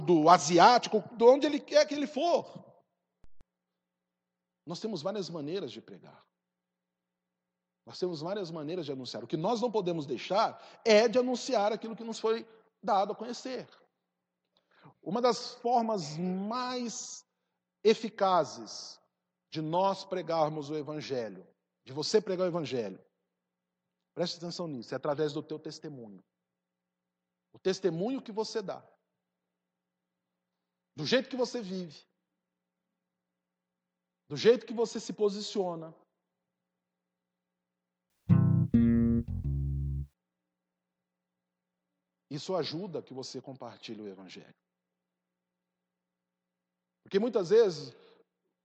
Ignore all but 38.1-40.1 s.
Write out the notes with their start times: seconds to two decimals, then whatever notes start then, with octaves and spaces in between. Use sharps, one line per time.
38.29 G#2 C3 E3 G3
38.74 E1 C#2 A#2 A#3
39.28 F1
39.44 C#2